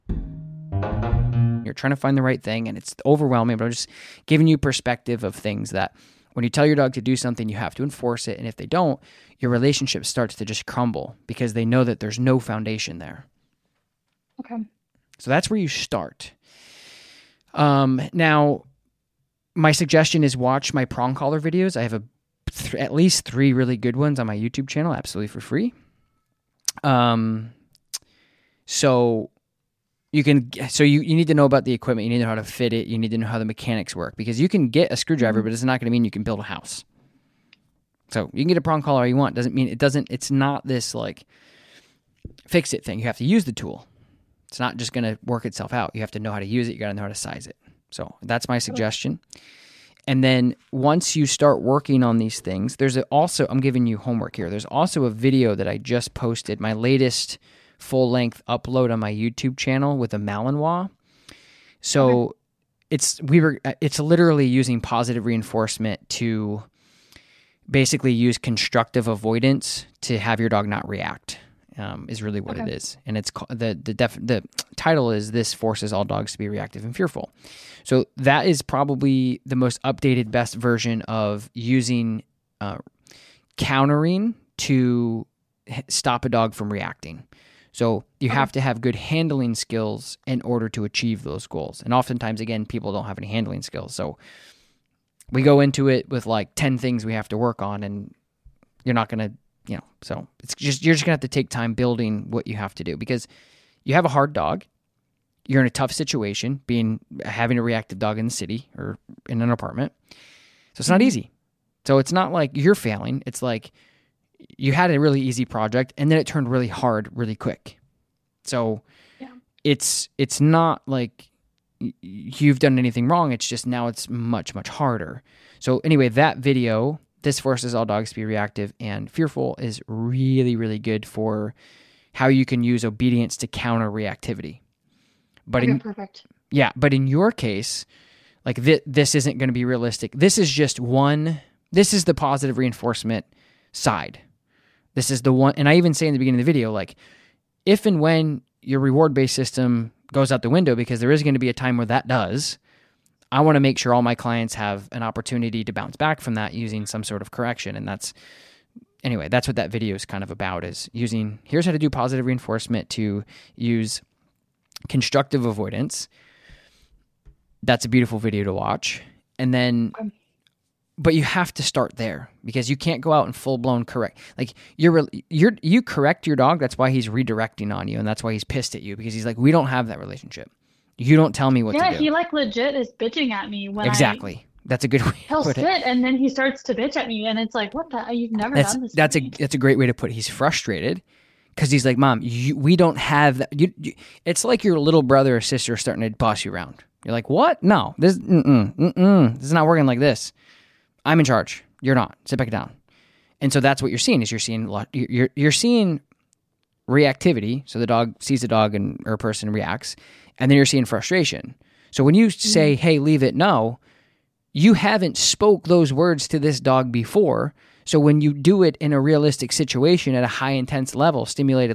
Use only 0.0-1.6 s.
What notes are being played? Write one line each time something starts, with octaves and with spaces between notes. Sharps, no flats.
D#3
G2
G#2
A2
A#2
B2
A#2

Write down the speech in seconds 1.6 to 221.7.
You're trying to find the right thing, and it's overwhelming. But I'm just giving you perspective of things that when you tell your dog to do something, you have to enforce it, and if they don't, your relationship starts to just crumble because they know that there's no foundation there. Okay. So that's where you start. Um, now, my suggestion is watch my prong collar videos. I have a th- at least three really good ones on my YouTube channel, absolutely for free. Um, so you can so you, you need to know about the equipment. You need to know how to fit it. You need to know how the mechanics work because you can get a screwdriver mm-hmm. but it's not going to mean you can build a house. So you can get a prong collar all you want. Doesn't mean it doesn't it's not this like fix it thing. You have to use the tool. It's not just going to work itself out. You have to know how to use it. You got to know how to size it. So that's my suggestion. And then once you start working on these things, there's also, I'm giving you homework here. There's also a video that I just posted, my latest full length upload on my YouTube channel with a Malinois. So okay. it's, we were, it's literally using positive reinforcement to basically use constructive avoidance to have your dog not react um, is really what okay. it is, and it's the the def, the title is this forces all dogs to be reactive and fearful. So that is probably the most updated, best version of using uh, countering to stop a dog from reacting. So you okay. have to have good handling skills in order to achieve those goals. And oftentimes, again, people don't have any handling skills. So we go into it with like 10 things we have to work on, and you're not going to you know, so it's just you're just gonna have to take time building what you have to do because you have a hard dog. You're in a tough situation, being having a reactive dog in the city or in an apartment. So it's not mm-hmm. easy. So it's not like you're failing. It's like you had a really easy project and then it turned really hard really quick. So yeah. it's it's not like you've done anything wrong. It's just now it's much much harder. So anyway, that video this forces all dogs to be reactive and fearful is really, really good for how you can use obedience to counter reactivity. But okay, in, perfect. Yeah, but in your case, like th- this isn't going to be realistic. This is just one. This is the positive reinforcement side. This is the one, and I even say in the beginning of the video, like if and when your reward based system goes out the window, because there is going to be a time where that does, I want to make sure all my clients have an opportunity to bounce back from that using some sort of correction. And that's, anyway, that's what that video is kind of about is using, here's how to do positive reinforcement to use constructive avoidance. That's a beautiful video to watch. And then, but you have to start there because you can't go out and full blown correct. Like you're, you're, you correct your dog. That's why he's redirecting on you. And that's why he's pissed at you because he's like, we don't have that relationship. You don't tell me what yeah, to do. Yeah, he like legit is bitching at me when exactly. I, that's a good way. He'll sit it. and then he starts to bitch at me, and it's like, what the? You've never that's, done this. That's a that's a great way to put it. He's frustrated because he's like, Mom, you, we don't have that. You, you, it's like your little brother or sister starting to boss you around. You're like, what? No, this, mm-mm, mm-mm, this is not working like this. I'm in charge. You're not. Sit back down. And so that's what you're seeing is you're seeing you're you're seeing reactivity. So the dog sees a dog and or a person reacts, and then you're seeing frustration. So when you mm-hmm. say, "Hey, leave it," no, you haven't spoke those words to this dog before. So when you do it in a realistic situation at a high intense level, stimulated